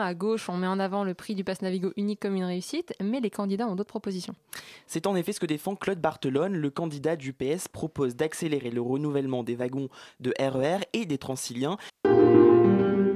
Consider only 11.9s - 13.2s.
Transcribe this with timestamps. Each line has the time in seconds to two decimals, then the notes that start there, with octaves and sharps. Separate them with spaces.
12.05 A#2 G4
12.19 A#2
12.34 A#2
12.49 A#2
12.64 G3
12.79 G3
12.93 G3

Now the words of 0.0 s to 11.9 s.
À gauche, on met en avant le prix du pass Navigo unique comme une réussite, mais les candidats ont d'autres propositions. C'est en effet ce que défend Claude Barthelone, le candidat du PS propose d'accélérer le renouvellement des wagons de RER et des Transiliens.